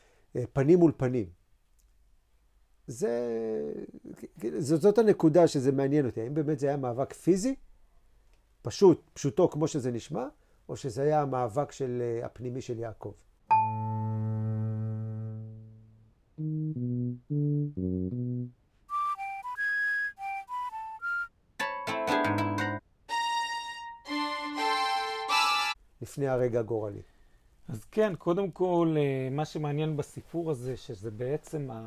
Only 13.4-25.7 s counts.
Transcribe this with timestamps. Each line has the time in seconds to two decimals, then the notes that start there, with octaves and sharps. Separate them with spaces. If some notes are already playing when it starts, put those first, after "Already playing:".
13.51 A2 A5
16.39 D#3
16.75 B2
17.30 D3
17.77 F#2
18.11 B2
18.90 D6
19.17 G5
19.44 B5
19.57 G#6
20.18 G5
20.49 B5
20.72 A5
21.01 F6
21.59 C#5 A5 B5
21.87 A3 C4 E4
22.07 B3 D4 E4 G4 G#4
22.24 G#2
22.38 E4
22.58 C5 F#5 A#5
23.10 A#5
24.06 D4 C6
24.55 A4 G5 C6
25.30 G#5 A5 B5 D6 E6 F6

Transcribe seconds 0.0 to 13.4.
אה, פנים מול פנים. זה, זאת הנקודה שזה מעניין אותי. האם באמת זה היה מאבק פיזי, פשוט, פשוטו כמו שזה נשמע, או שזה היה המאבק של, אה, הפנימי של יעקב,